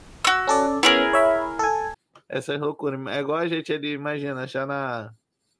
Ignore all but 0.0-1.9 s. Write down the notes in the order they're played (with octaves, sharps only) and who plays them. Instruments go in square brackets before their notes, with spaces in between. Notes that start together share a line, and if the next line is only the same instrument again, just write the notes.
[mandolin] F#4 E6
[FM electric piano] C#4 A4 D5
[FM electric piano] B3 C#4 [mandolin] E4 G#4 A#4
[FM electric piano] C#5 E5 B5
A4 G#5